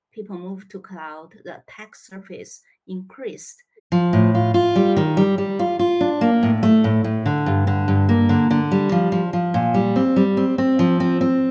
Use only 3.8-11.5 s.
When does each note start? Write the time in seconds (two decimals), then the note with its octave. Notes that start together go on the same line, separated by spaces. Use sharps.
3.92 F3
4.13 A2
4.35 F4
4.54 F4
4.76 G3
4.97 D#3
5.17 G3
5.38 G3
5.59 F4
5.79 F4
6.01 D4
6.21 A#3
6.43 A2
6.63 A3
6.84 A2
7.04 A2
7.26 D3
7.46 G2
7.67 D3
7.88 G2
8.09 A#3
8.29 D3
8.51 D3
8.72 G3
8.92 F3
9.12 F3
9.33 F3
9.54 A#2
9.74 G3
9.96 C4
10.16 G3
10.37 C4
10.58 C4
10.79 F3
11.00 C4
11.21 C4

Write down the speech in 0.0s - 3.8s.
People move to cloud, the attack surface increased